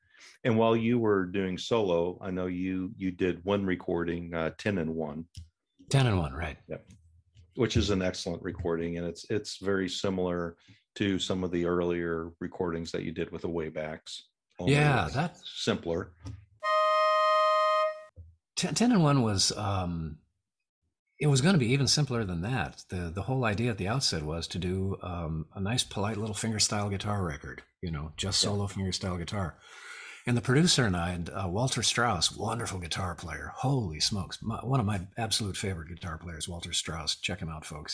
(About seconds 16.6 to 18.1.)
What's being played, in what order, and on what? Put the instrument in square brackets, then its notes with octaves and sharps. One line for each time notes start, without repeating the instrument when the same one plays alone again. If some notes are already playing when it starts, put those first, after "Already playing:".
[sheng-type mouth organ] D#5 C6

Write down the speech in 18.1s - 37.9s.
10, 10, and one was um, it was going to be even simpler than that. The the whole idea at the outset was to do um, a nice, polite little fingerstyle guitar record. You know, just solo yeah. fingerstyle guitar. And the producer and I, and uh, Walter Strauss, wonderful guitar player. Holy smokes. My, one of my absolute favorite guitar players, Walter Strauss. Check him out, folks.